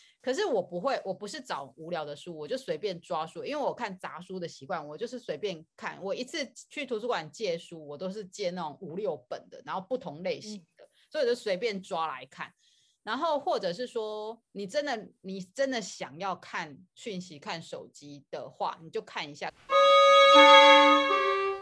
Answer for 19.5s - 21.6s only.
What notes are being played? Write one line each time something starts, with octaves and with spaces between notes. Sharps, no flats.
C#5 D#6
D4
G4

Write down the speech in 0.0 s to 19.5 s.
可是我不会，我不是找无聊的书，我就随便抓书，因为我看杂书的习惯，我就是随便看。我一次去图书馆借书，我都是借那种五六本的，然后不同类型的，嗯、所以我就随便抓来看。然后或者是说，你真的你真的想要看讯息、看手机的话，你就看一下。